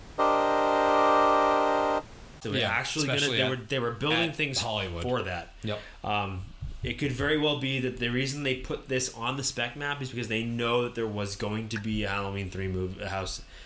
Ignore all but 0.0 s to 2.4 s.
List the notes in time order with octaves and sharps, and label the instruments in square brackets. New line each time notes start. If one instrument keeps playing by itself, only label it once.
[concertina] D4 G4 A#4 C5 D#5